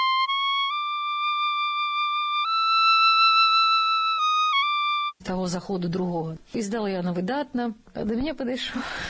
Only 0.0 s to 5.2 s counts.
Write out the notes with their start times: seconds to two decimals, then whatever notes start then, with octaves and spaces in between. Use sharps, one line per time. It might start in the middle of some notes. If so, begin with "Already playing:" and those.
Already playing: C6
0.28 C#6
0.70 D6
2.45 E6
4.19 D#6
4.53 C#6
4.63 D6